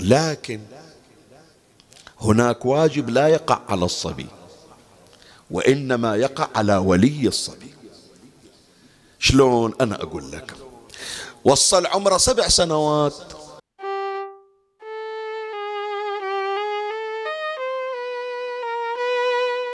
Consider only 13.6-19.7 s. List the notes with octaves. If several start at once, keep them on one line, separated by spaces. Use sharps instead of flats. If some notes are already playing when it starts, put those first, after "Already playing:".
G4
A4
G#4
G4
G#4
A4
D#5
C5
B4
A#4
B4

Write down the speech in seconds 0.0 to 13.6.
لكن هناك واجب لا يقع على الصبي وإنما يقع على ولي الصبي. شلون أنا أقول لك؟ وصل عمره سبع سنوات.